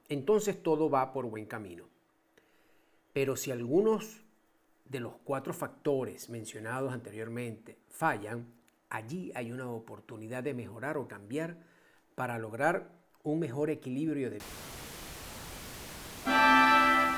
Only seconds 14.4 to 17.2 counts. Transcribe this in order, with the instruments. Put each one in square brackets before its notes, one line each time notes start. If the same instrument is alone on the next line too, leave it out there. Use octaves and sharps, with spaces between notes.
[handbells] C4 [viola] E4 D5 [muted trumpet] E5 [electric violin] G5 A5